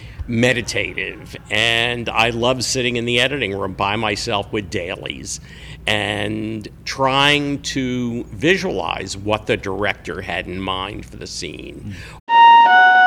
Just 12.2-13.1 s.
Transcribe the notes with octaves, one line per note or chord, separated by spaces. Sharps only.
A#5
F#5